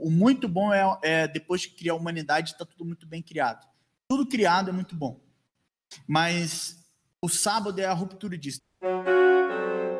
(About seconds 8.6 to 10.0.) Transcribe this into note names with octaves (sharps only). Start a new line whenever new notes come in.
F#3
C#4 F4 F#4
F#3 G3 C4 A4 C5